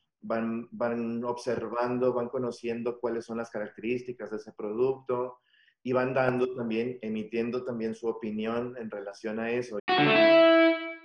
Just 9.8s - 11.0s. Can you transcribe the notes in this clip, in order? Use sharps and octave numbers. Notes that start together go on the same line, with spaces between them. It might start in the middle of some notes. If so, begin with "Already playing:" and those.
F#4
D3
A3
E4